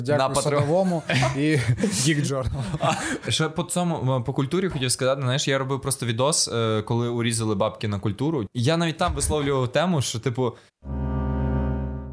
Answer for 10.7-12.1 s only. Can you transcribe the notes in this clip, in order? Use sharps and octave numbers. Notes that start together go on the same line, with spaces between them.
C#2 C3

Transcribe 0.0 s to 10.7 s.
Дякую. Садовому і Geek Journal. Ще по цьому по культурі хотів сказати, знаєш, я робив просто відос, е, коли урізали бабки на культуру. Я навіть там висловлював тему, що, типу,